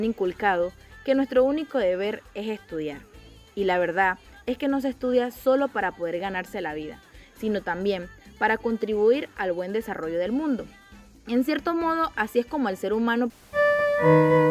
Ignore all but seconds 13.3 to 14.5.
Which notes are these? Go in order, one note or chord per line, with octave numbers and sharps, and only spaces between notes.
D5
D#3 B4